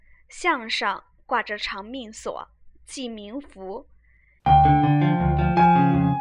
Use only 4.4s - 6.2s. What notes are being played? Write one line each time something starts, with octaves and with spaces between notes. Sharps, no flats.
D2 G5
D3
D3
F3
D2
F3
F3 G#5
C#3
F2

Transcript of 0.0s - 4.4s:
项上挂着长命锁。记名符，